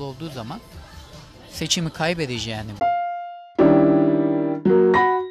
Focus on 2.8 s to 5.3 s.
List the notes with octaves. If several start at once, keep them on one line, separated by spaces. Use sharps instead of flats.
F5
D#3 G3 C#4 D4 E4
F#3 A#3
F#4 B5 A#6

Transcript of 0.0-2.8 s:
olduğu zaman seçimi kaybedeceğini